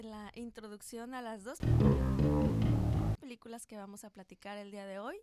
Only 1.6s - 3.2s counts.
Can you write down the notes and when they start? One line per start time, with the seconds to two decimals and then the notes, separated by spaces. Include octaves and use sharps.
1.63 D#1
1.80 C#2
1.92 C2
2.19 D2
2.45 A1
2.62 D1
2.93 G#1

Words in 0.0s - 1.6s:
la introducción a las dos